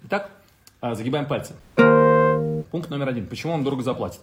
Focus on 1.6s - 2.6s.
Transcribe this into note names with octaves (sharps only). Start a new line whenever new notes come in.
D#2 A#3 C5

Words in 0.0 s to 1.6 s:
Итак, загибаем пальцы.